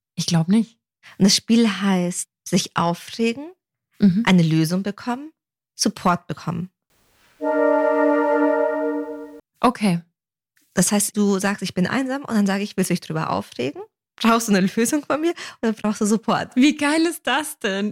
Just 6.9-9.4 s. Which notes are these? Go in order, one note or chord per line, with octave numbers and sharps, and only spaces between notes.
D4 A#4 D#5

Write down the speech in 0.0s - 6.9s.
Ich glaube nicht. Und das Spiel heißt sich aufregen, Mhm. eine Lösung bekommen, Support bekommen.